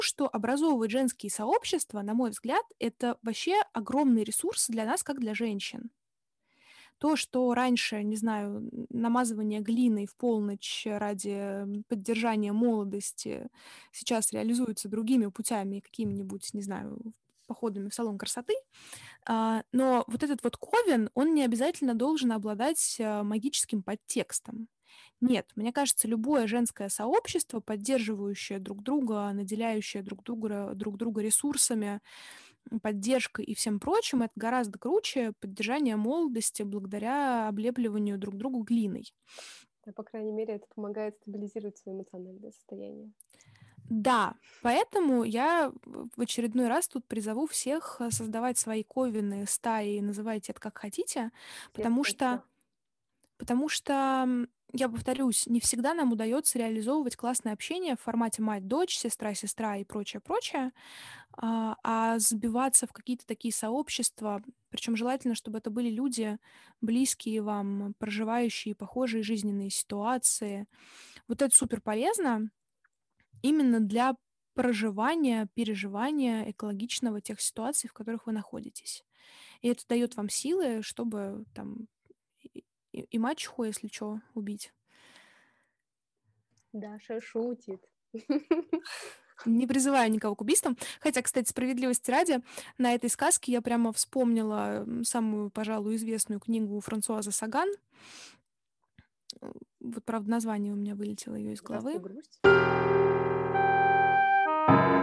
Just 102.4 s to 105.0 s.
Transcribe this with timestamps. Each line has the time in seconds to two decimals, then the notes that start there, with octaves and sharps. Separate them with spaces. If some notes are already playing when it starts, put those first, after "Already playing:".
102.44 E1 G4 F6
103.55 G5
104.46 D#4
104.68 C#2 F#2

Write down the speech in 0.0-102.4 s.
что образовывать женские сообщества, на мой взгляд, это вообще огромный ресурс для нас, как для женщин. То, что раньше, не знаю, намазывание глиной в полночь ради поддержания молодости сейчас реализуется другими путями, какими-нибудь, не знаю, походами в салон красоты. А, но вот этот вот ковен, он не обязательно должен обладать а, магическим подтекстом. Нет, мне кажется, любое женское сообщество, поддерживающее друг друга, наделяющее друг друга, друг друга ресурсами, поддержкой и всем прочим, это гораздо круче поддержания молодости благодаря облепливанию друг другу глиной. Да, по крайней мере, это помогает стабилизировать свое эмоциональное состояние. Да, поэтому я в очередной раз тут призову всех э, создавать свои ковины, стаи, называйте это как хотите, потому что, потому что я повторюсь, не всегда нам удается реализовывать классное общение в формате мать-дочь, сестра-сестра и прочее-прочее, а, а сбиваться в какие-то такие сообщества, причем желательно, чтобы это были люди, близкие вам, проживающие похожие жизненные ситуации. Вот это супер полезно именно для проживания, переживания экологичного тех ситуаций, в которых вы находитесь. И это дает вам силы, чтобы там и, и мачеху, если что, убить. Даша шутит. Не призываю никого к убийствам. Хотя, кстати, справедливости ради, на этой сказке я прямо вспомнила самую, пожалуй, известную книгу Франсуаза Саган. Вот, правда, название у меня вылетело ее из головы.